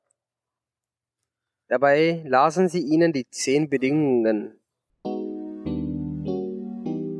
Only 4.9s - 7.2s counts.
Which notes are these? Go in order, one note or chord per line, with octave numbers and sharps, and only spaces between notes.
G#3 B3 D#4 F#4
D#2 D#3 G3 B3 D4
G3 A#3 C#4 F#4
E3 G3 B3 D#4 G4